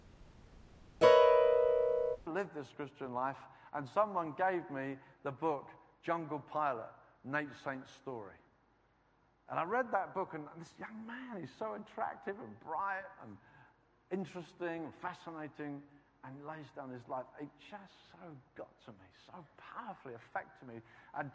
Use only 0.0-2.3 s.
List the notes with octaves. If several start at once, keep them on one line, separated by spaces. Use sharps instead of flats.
A#4 B4 C#5 D#5 E5